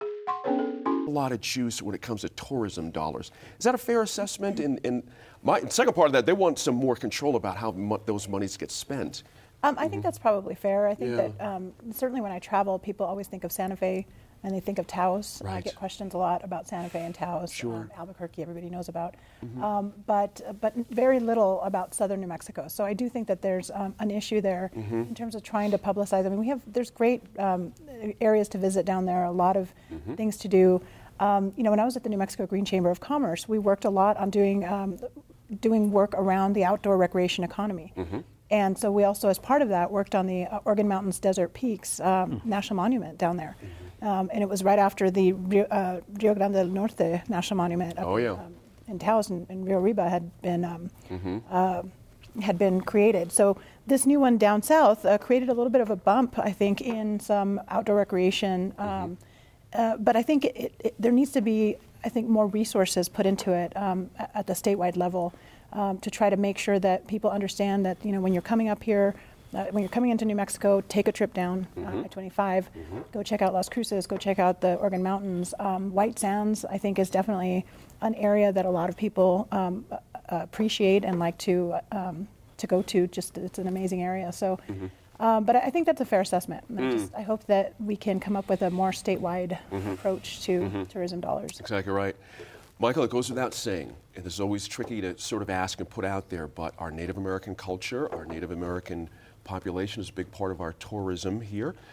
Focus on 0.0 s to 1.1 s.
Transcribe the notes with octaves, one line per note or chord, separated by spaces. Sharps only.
G#4
F#5 C6 C#6
B3 C#4 D4 G#4 B4 C#5
A4
C#4 E4 F#4 A4 C6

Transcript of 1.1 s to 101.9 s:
lot of juice when it comes to tourism dollars. Is that a fair assessment? In, in my second part of that, they want some more control about how mo- those monies get spent. Um, I mm-hmm. think that's probably fair. I think yeah. that um, certainly when I travel, people always think of Santa Fe and they think of Taos. Right. I get questions a lot about Santa Fe and Taos. Sure. Um, Albuquerque, everybody knows about, mm-hmm. um, but but very little about southern New Mexico. So I do think that there's um, an issue there mm-hmm. in terms of trying to publicize. I mean, we have there's great um, areas to visit down there, a lot of mm-hmm. things to do. Um, you know, when I was at the New Mexico Green Chamber of Commerce, we worked a lot on doing um, doing work around the outdoor recreation economy. Mm-hmm. And so we also, as part of that, worked on the uh, Organ Mountains Desert Peaks um, mm. National Monument down there. Mm-hmm. Um, and it was right after the Rio, uh, Rio, Grande del Norte National Monument. Up, oh, yeah. Um, in Taos and, and, Rio Arriba had been, um, mm-hmm. uh, had been created. So this new one down south uh, created a little bit of a bump, I think, in some outdoor recreation. Um, mm-hmm. Uh, but I think it, it, there needs to be, I think, more resources put into it um, at the statewide level um, to try to make sure that people understand that you know when you're coming up here. Uh, when you're coming into New Mexico, take a trip down uh, mm-hmm. uh, I-25. Mm-hmm. Go check out Las Cruces. Go check out the Organ Mountains. Um, White Sands, I think, is definitely an area that a lot of people um, uh, appreciate and like to um, to go to. Just it's an amazing area. So, mm-hmm. Um, but I think that's a fair assessment. I, mm. just, I, hope that we can come up with a more statewide mm-hmm. approach to mm-hmm. tourism dollars. Exactly right. Michael, it goes without saying, and this is always tricky to sort of ask and put out there, but our Native American culture, our Native American population is a big part of our tourism here.